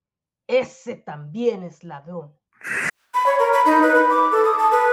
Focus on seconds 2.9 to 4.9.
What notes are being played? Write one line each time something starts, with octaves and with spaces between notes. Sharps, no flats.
B5
C#5
A#4
B5
D#4
B4
B5
D6
A4
D#6
A5
B4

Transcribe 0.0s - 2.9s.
Ese también es ladrón.